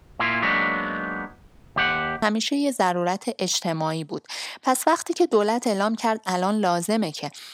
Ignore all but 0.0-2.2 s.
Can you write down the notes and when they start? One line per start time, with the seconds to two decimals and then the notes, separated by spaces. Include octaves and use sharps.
0.19 A#2 A#3 E4 F4
0.42 F#3 G#3 A#3 B3 D4 D#4
1.76 D#2 G4 F#5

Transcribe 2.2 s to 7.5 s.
همیشه یه ضرورت اجتماعی بود. پس وقتی که دولت اعلام کرد الان لازمه که